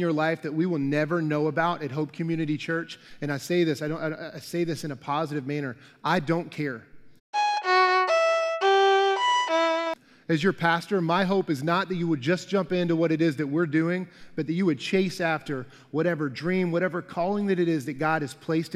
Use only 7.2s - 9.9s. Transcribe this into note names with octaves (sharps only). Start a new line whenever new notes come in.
G#5
F#4
E5
G4
B5
E4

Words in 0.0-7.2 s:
your life that we will never know about at Hope Community Church, and I say this, I don't I, say this in a positive manner. I don't care.